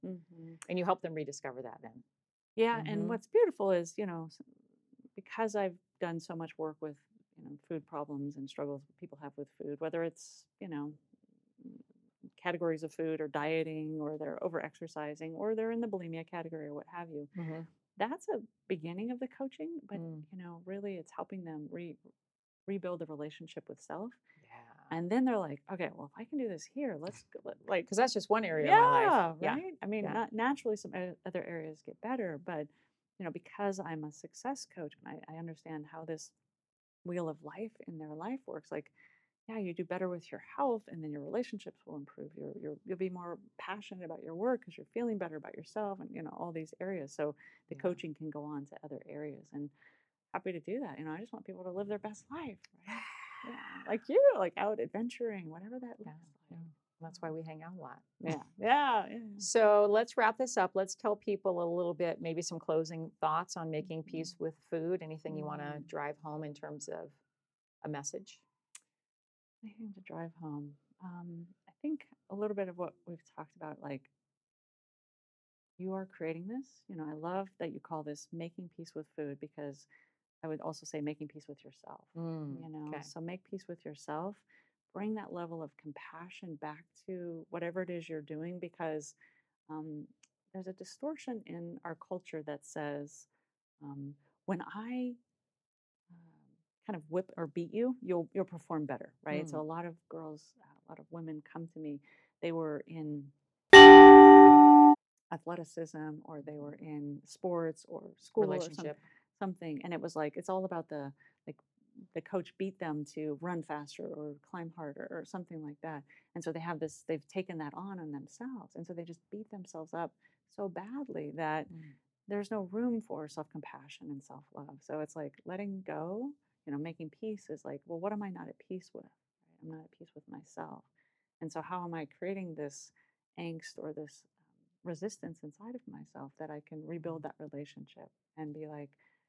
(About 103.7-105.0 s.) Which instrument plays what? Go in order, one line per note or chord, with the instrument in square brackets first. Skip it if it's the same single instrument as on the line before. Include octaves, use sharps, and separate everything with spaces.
[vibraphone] D4 F#5 A5 [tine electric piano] G4 A#6